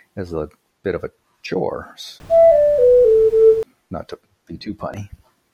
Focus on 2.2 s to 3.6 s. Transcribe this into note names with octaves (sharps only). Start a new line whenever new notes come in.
E5
D5
B4
A4
A4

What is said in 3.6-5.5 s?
Not to be too punny.